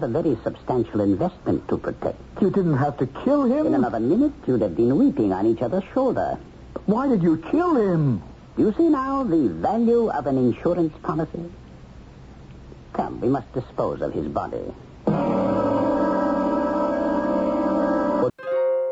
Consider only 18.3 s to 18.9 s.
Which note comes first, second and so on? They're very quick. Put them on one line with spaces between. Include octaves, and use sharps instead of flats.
C5 G#4 F5 F#4 A#5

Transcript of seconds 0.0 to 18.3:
a very substantial investment to protect. You didn't have to kill him. In another minute, you'd have been weeping on each other's shoulder. Why did you kill him? Do you see now the value of an insurance policy? Come, we must dispose of his body. What